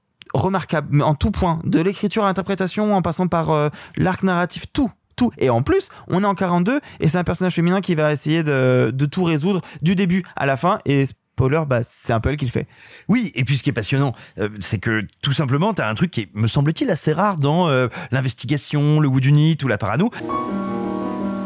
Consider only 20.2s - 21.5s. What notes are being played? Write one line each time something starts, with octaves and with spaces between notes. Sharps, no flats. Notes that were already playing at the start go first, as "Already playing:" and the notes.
Already playing: A#2 D#4
B3 C#6
G3
A#2
D#4
B3
G3